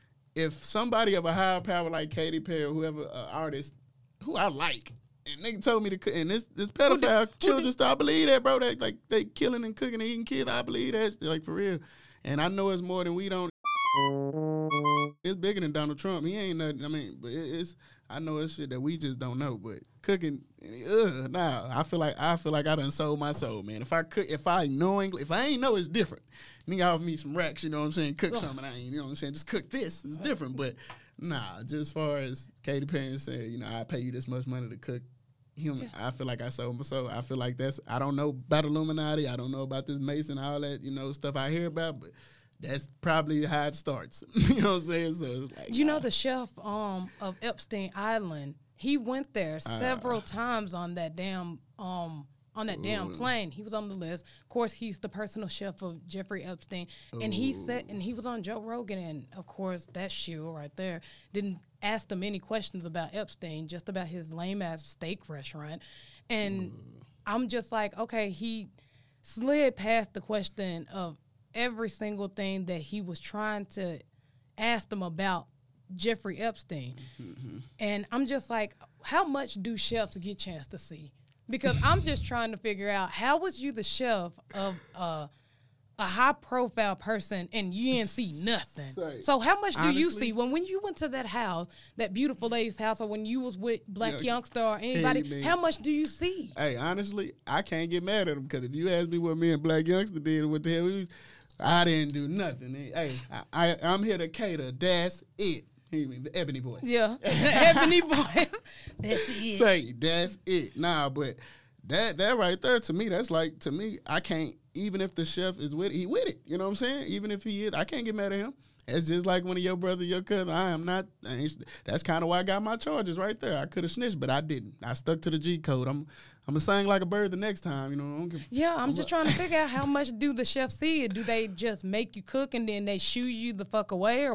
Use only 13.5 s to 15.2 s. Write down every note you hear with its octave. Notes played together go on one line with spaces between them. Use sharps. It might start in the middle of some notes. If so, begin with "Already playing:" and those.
D6
C#6
C6
C#3 B5
D#3
D3 C#6
C6
C#6